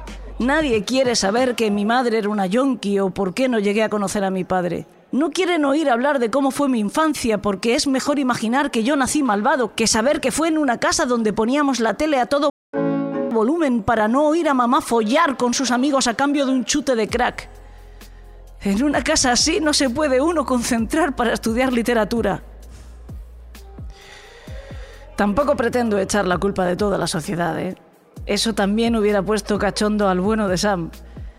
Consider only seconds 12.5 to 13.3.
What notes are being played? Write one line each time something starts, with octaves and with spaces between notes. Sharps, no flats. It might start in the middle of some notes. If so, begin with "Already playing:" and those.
E3 A3 C#4 E4 A4
B3 D#4 G#4 C#5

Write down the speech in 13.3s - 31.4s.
volumen para no oír a mamá follar con sus amigos a cambio de un chute de crack. En una casa así no se puede uno concentrar para estudiar literatura. Tampoco pretendo echar la culpa de toda la sociedad, ¿eh? Eso también hubiera puesto cachondo al bueno de Sam.